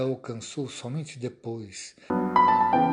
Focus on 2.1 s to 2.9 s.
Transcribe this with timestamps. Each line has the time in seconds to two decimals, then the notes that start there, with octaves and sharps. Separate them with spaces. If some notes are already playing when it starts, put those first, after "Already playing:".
Already playing: G2 F#3 B3
2.36 B5
2.48 A5
2.61 A5
2.73 C#3 E3 B3 G5